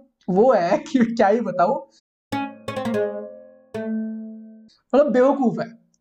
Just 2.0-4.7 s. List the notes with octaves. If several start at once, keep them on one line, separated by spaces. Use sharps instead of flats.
C#4
C#4
C4
A#3
G#3
A3